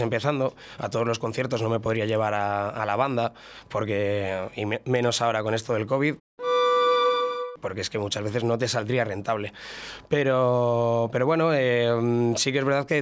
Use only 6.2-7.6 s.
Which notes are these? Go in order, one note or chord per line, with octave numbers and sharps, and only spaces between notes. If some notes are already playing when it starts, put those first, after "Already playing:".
B4 D6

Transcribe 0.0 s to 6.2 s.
empezando. A todos los conciertos no me podría llevar a, a la banda, porque, y me- menos ahora con esto del COVID,